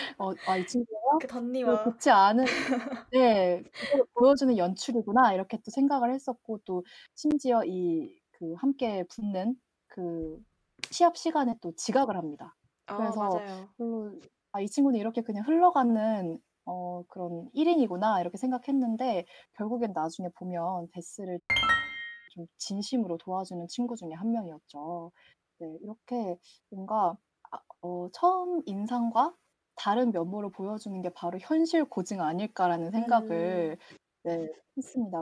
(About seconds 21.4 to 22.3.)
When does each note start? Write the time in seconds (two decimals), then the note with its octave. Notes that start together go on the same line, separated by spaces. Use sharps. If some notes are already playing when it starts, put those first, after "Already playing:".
21.50 C7
21.56 G7
21.63 E6
21.69 A#6